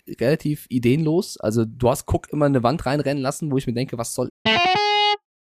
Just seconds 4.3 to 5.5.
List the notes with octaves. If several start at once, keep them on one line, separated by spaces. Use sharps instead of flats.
A3
F4
F#4
G#4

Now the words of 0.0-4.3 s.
relativ ideenlos. Also du hast Cook immer eine Wand reinrennen lassen, wo ich mir denke, was soll